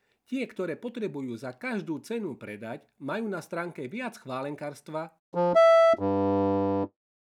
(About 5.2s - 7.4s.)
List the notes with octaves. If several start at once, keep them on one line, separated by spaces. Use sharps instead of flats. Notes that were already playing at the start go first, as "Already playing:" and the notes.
F3
E5
G2